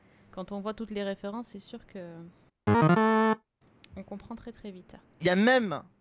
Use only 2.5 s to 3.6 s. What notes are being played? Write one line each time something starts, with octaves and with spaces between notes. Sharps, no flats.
G#2
A#3
D#3
F3
A3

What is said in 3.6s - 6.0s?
on comprend très très vite. Il y a même